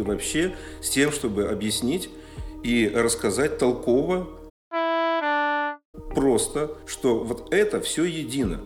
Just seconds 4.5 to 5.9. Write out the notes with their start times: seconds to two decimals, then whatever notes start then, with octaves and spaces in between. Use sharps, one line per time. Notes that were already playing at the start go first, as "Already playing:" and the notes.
4.73 E4
5.21 D4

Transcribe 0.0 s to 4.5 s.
вообще, с тем, чтобы объяснить и рассказать толково